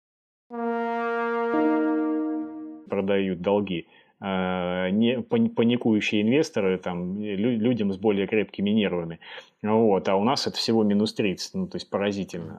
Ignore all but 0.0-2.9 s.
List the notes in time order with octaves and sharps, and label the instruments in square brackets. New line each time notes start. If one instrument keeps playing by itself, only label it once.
[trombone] A#3
[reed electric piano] D#4